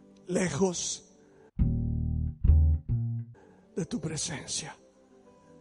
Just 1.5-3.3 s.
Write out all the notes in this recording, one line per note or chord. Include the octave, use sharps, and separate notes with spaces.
D#1 D#3
D#2 C#3
A#2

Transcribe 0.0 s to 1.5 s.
lejos